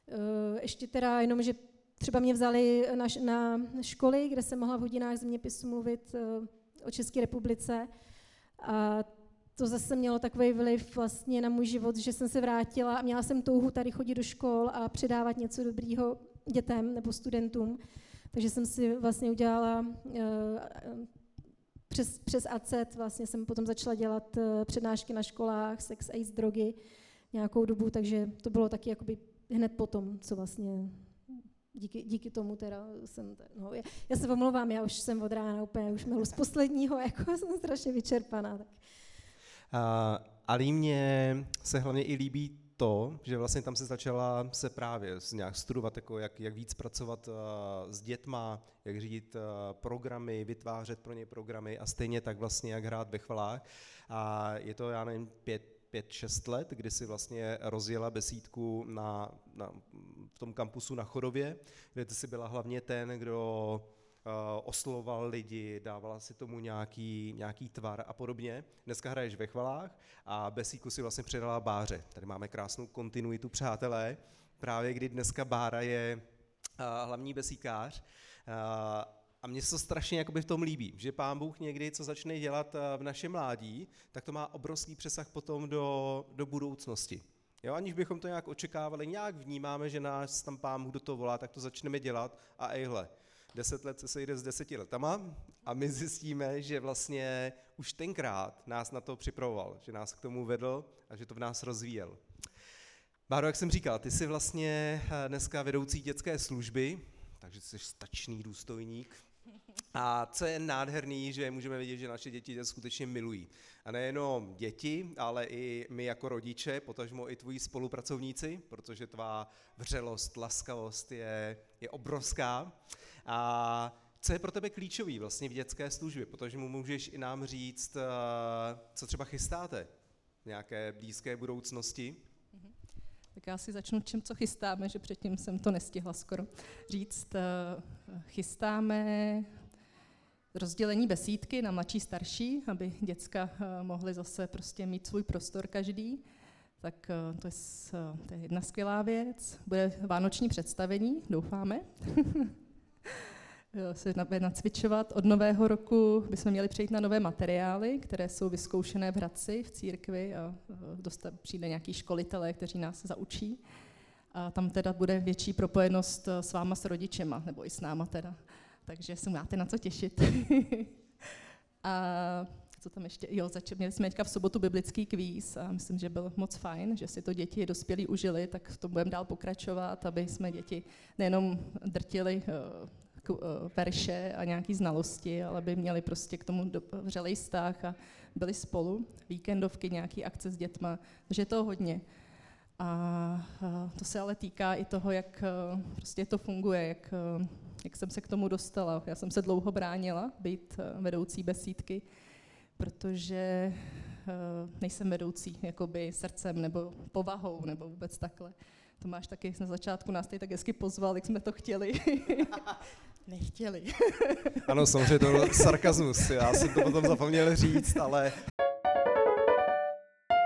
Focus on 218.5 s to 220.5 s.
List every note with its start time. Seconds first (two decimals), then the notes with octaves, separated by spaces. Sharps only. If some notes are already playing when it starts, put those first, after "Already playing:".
218.59 C#5 F5
218.85 D5 F#5
218.95 C#5 F5
219.06 B4 D5
219.15 A4 C#5
219.26 G#4 B4
219.37 A4 C#5
219.47 B4 D5
219.57 D5 F#5
219.68 D5 F#5
220.30 F5